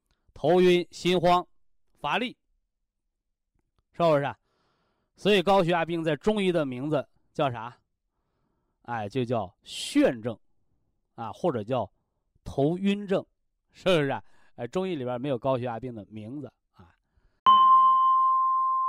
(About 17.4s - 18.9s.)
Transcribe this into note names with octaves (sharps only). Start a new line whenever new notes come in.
C6